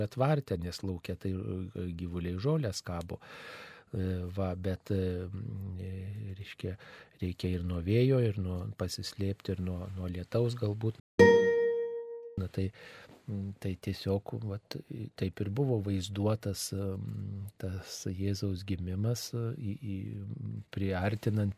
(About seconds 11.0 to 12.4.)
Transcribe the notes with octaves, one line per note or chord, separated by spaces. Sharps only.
A#4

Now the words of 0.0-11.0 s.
yra tvartė, nes laukia tai e, gyvuliai žolės kabo. E, va, bet, e, reiškia, reikia ir nuo vėjo, ir nuo pasislėpti, ir nuo, nuo lietaus galbūt,